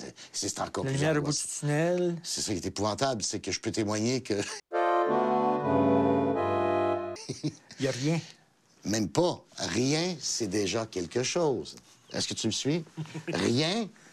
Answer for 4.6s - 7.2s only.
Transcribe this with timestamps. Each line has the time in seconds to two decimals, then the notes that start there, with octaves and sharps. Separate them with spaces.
4.73 F4 A4 C5 D5 D#5 F5
5.08 D3 A3 B3 D4 F#4
5.62 G2 C#3 A3 B4
6.35 G2 F4 D#5 E5 G#5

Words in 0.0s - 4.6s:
C'est- encore La plus lumière au bout du tunnel? C'est ça qui est épouvantable, c'est que je peux témoigner que